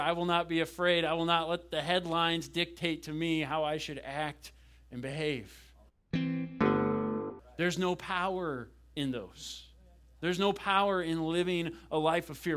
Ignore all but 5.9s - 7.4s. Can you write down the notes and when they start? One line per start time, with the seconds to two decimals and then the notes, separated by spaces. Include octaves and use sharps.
6.13 E3 C4
6.61 G1 D3 A3 B3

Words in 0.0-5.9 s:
I will not be afraid. I will not let the headlines dictate to me how I should act and behave.